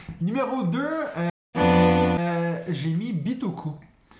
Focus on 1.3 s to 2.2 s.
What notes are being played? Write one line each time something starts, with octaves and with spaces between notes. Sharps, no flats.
F2 B3 D4